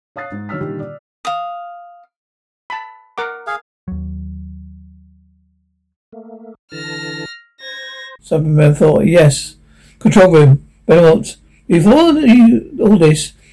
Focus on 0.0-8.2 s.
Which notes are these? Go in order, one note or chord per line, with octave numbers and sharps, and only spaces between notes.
C#5 F5 D#6 F#6 A6 C7
G#2
D#3 F#3 C#5 E6 F6 B6
A#2 D3 D#3 G3 F4 G4
D5
F5 D#6
A5 B5
A#4 F#5 D6
G#4 F5
D#2 F#3
A3 A#3
D3 E3 A5 F6 A#6
C5 G#6 A#6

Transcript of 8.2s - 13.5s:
Cyberman 4. Yes. Control room, Belmont. Before the, all this,